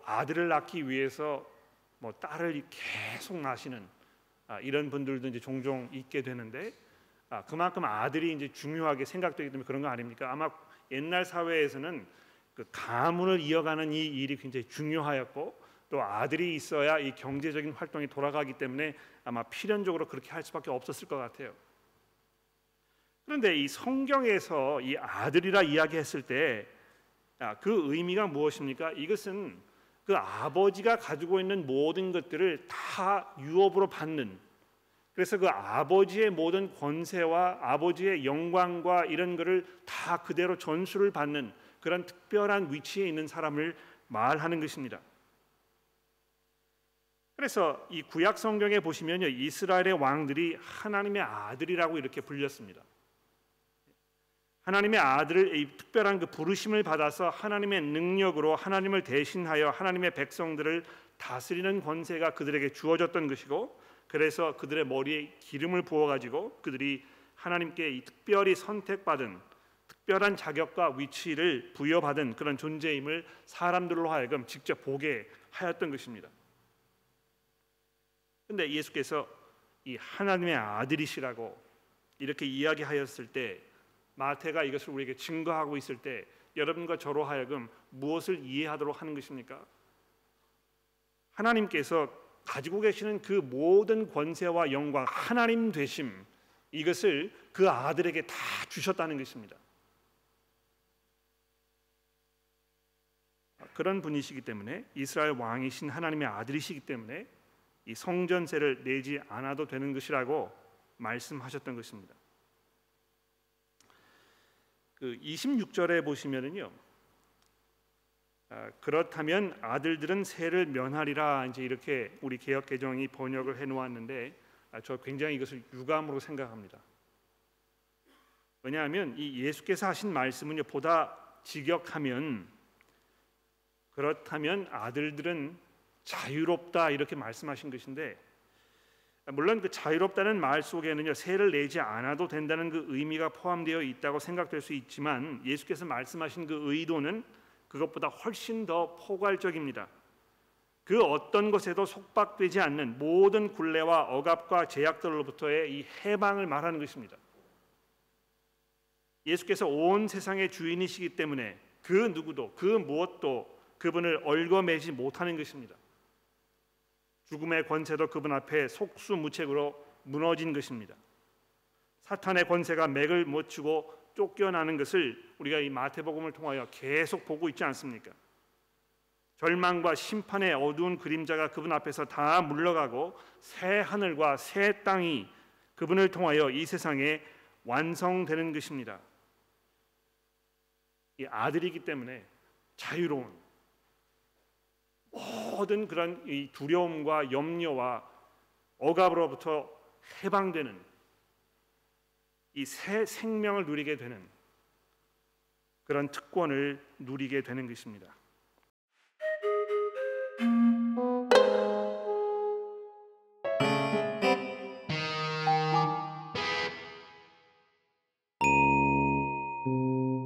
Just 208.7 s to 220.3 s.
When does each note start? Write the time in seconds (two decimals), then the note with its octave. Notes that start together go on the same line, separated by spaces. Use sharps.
209.21 D#5
209.42 G#4
209.68 G#4
209.95 C5
210.39 A#3
210.97 B3
211.31 G#3 B4 C5
212.06 G#4
213.44 C#5 E5
213.60 C#3 A3 D4
213.93 G#3 E5
214.22 G3 B3 C4
214.90 D#3
215.47 G5
215.72 E4 G#5 D6
216.35 B3 G#4 B4 B5
218.41 C#2 A#5 D#7
219.66 C3